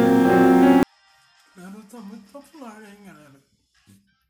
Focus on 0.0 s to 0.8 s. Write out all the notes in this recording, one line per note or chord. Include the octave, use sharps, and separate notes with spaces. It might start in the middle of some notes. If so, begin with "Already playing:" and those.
Already playing: A#2 F#3 A#3 C4
A#2 F#3 C4
C#4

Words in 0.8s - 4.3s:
Naruto é muito popular, hein, galera?